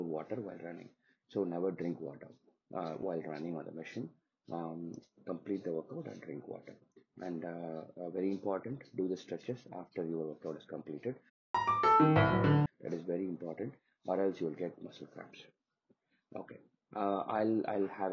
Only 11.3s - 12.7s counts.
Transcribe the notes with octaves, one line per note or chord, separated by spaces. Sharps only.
A#5
D6
A4
D#3
C2
D1
D3